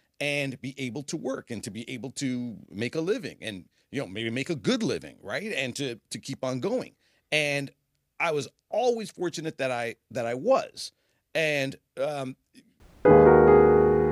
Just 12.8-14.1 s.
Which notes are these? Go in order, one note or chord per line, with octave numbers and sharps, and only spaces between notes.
D#2 D#3 G#3 G#4 B4
F#4 A#4
G#4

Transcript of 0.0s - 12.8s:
and be able to work and to be able to make a living and you know maybe make a good living, right? And to to keep on going. And I was always fortunate that I that I was. And um,